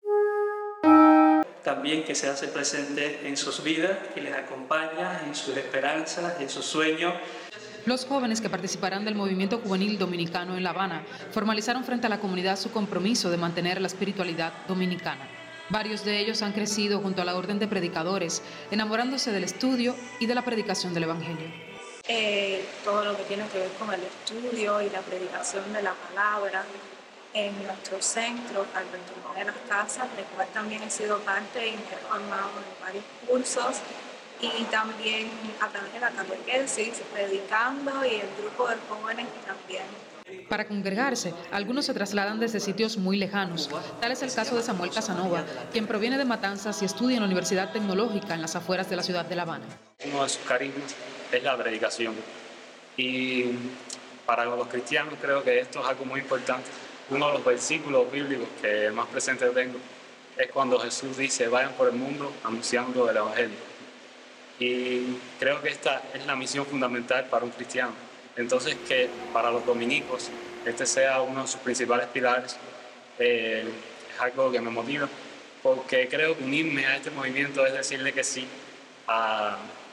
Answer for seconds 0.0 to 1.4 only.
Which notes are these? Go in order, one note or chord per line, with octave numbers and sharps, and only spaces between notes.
G#4
D#4 G5 G#5 E6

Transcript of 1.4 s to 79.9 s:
también que se hace presente en sus vidas, que les acompaña en sus esperanzas, en sus sueños. Los jóvenes que participarán del movimiento juvenil dominicano en La Habana formalizaron frente a la comunidad su compromiso de mantener la espiritualidad dominicana. Varios de ellos han crecido junto a la orden de predicadores, enamorándose del estudio y de la predicación del Evangelio. Eh, todo lo que tiene que ver con el estudio y la predicación de la palabra en nuestro centro, al de las casas, del cual también he sido parte y me he formado en varios cursos y también a través de la catequesis, predicando y el grupo de jóvenes también. Para congregarse, algunos se trasladan desde sitios muy lejanos. Tal es el caso de Samuel Casanova, quien proviene de Matanzas y estudia en la Universidad Tecnológica en las afueras de la ciudad de La Habana. Uno de sus carismas es la predicación. Y para los cristianos creo que esto es algo muy importante. Uno de los versículos bíblicos que más presente tengo es cuando Jesús dice, vayan por el mundo anunciando el Evangelio. Y creo que esta es la misión fundamental para un cristiano. Entonces, que para los dominicos este sea uno de sus principales pilares, eh, es algo que me motiva, porque creo que unirme a este movimiento es decirle que sí a,